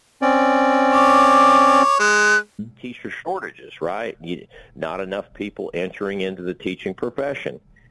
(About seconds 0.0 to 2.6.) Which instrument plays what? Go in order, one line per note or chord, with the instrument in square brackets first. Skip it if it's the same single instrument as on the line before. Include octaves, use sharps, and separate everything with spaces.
[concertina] C4 C#4 D5
[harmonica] C#5 [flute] D6
[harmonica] G#3 [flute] F#6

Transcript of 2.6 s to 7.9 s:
teacher shortages, right? You, not enough people entering into the teaching profession.